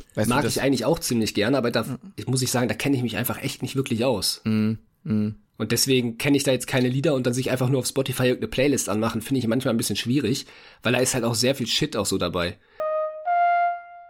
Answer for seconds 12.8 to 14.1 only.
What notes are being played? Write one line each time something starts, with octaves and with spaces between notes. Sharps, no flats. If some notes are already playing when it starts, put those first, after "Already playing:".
Already playing: D#5
F5